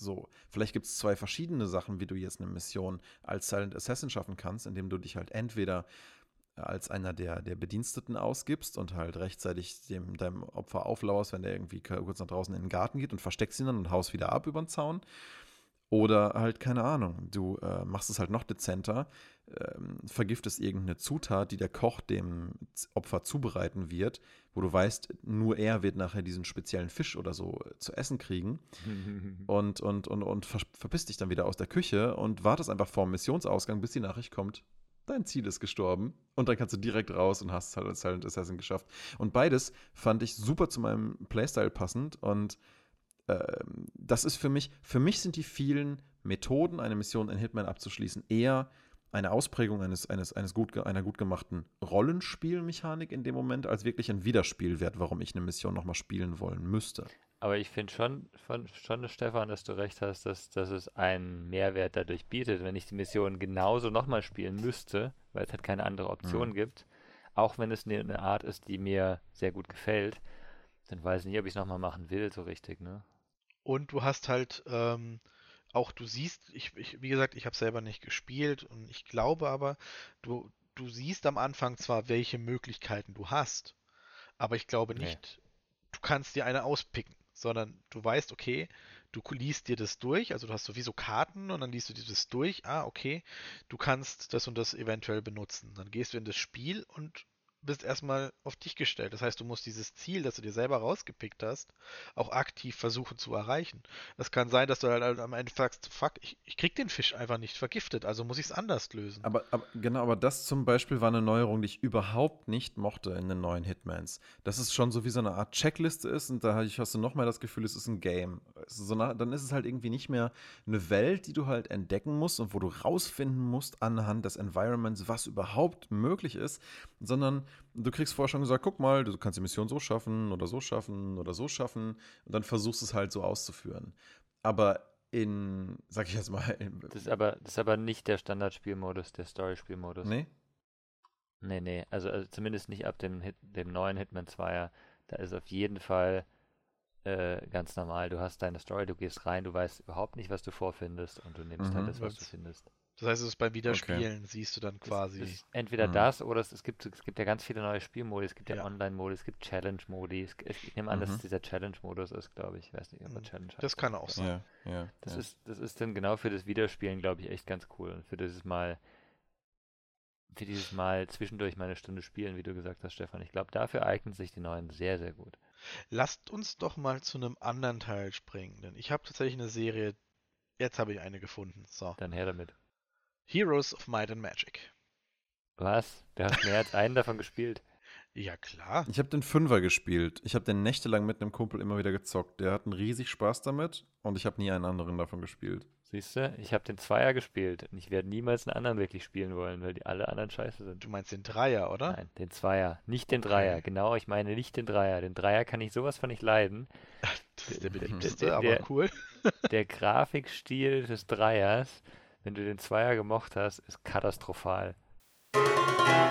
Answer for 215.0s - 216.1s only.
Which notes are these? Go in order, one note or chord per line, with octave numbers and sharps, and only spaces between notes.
C#3 E3 A3 C#4 F4
F#4
F4
F#4
F4
C3 E3 A3 F#4